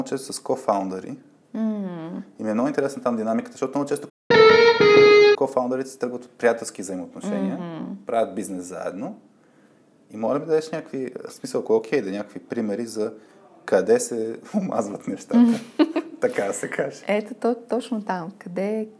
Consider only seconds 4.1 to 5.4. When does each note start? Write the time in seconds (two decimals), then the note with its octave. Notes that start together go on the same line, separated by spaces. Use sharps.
4.31 A#4
4.35 A4
4.51 A#4
4.81 G#4
4.97 G#4